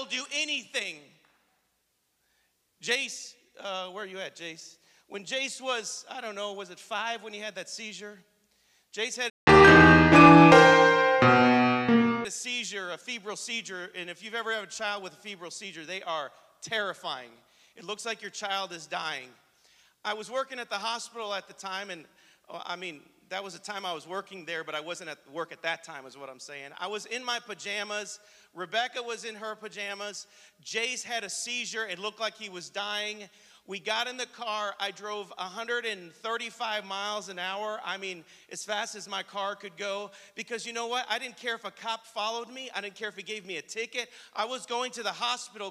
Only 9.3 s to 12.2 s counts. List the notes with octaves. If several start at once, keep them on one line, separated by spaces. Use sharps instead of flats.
D#2 G4
E2 D#4 G6
E3 D4 G#5 D6 D#7
A#4 C5 G5
B2
A#3